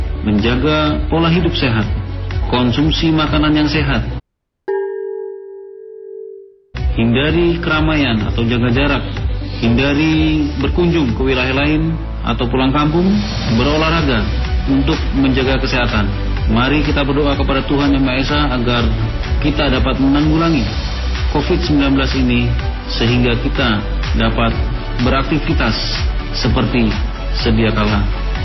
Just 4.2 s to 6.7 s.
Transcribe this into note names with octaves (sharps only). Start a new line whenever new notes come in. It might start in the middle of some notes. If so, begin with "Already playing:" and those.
G4 A4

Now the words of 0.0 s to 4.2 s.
menjaga pola hidup sehat, konsumsi makanan yang sehat,